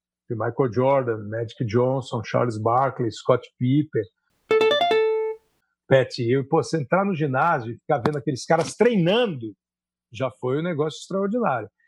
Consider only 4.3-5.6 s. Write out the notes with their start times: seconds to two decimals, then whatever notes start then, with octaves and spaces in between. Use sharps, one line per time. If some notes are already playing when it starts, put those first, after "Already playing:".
4.51 A4
4.61 A4
4.71 D5
4.81 F5
4.91 A4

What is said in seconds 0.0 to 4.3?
de Michael Jordan, Magic Johnson, Charles Barkley, Scott Pippen,